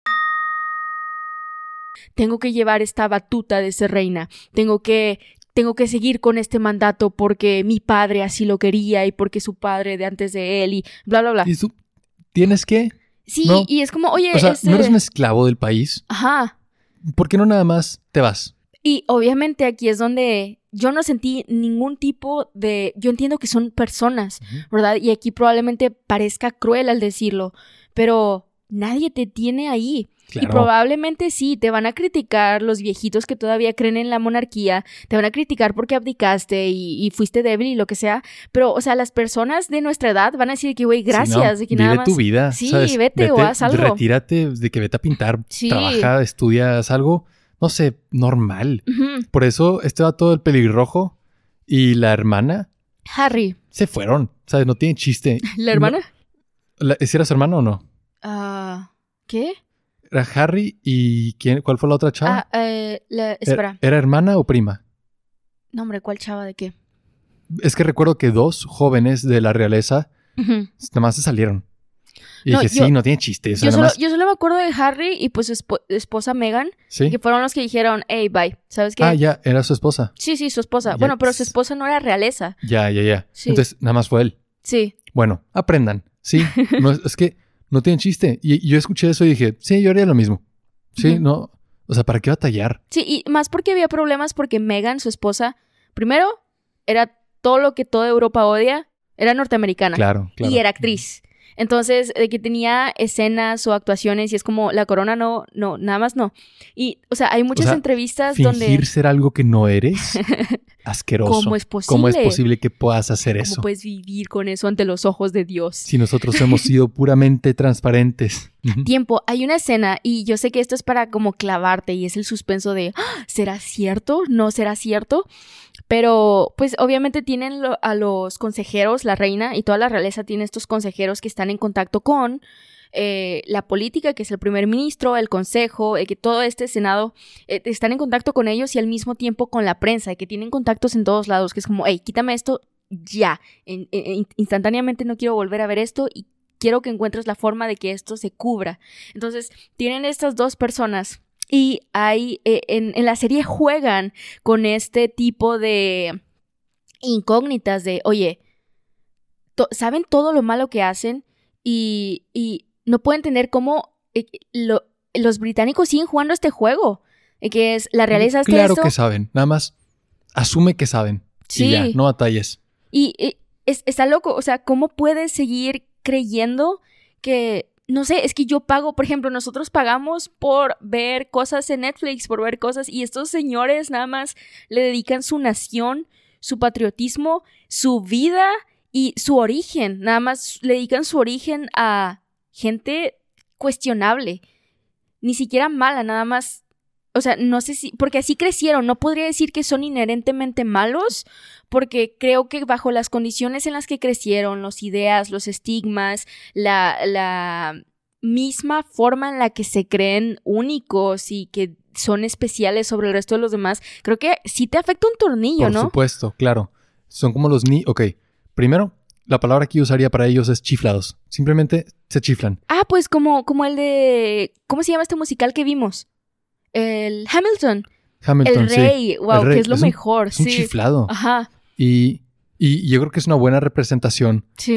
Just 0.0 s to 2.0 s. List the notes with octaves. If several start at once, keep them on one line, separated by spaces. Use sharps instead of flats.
D#6 A#6